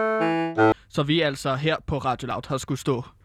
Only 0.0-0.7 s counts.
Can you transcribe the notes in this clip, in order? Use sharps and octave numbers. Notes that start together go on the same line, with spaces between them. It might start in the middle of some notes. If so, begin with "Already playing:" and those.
Already playing: A3
E3
A2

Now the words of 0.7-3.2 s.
så vi altså her på Radio Loud har skulle stå